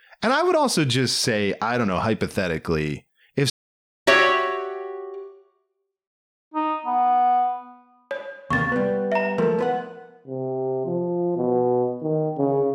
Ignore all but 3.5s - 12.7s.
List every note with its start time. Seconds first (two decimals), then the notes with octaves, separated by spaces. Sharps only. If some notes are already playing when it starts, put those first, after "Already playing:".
4.07 F#4 G4 C#5 E5
6.54 D#4
6.86 B3
8.11 C#5
8.50 D#2 C3 A#3 C#6 A6
8.72 G3 B3
9.12 E5 A#5
9.38 F3 A3 A#4
9.59 B3 B4 F#5
10.28 C3
10.85 F3
11.37 B2
12.02 D#3
12.38 C#3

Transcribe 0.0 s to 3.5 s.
And I would also just say, I don't know, hypothetically, if